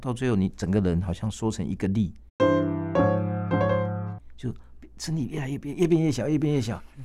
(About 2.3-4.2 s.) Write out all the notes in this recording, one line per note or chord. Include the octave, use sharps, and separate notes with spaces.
G2 E3 C5
G#2 F3 C#5
G#2 F3 C5
C#5
C5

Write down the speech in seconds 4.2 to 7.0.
就身体越来越变，越变越小，越变越小。